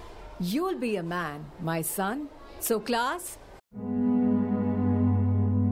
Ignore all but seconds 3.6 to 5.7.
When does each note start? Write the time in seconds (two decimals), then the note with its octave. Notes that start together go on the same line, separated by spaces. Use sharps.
3.73 G2 G#3 B3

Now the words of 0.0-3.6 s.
you'll be a man, my son. So, class,